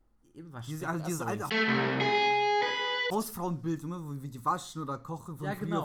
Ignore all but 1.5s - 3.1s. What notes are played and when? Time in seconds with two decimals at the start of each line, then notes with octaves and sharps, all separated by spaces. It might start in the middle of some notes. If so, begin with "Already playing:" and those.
1.52 A3
1.68 C2
2.01 G#4
2.63 B4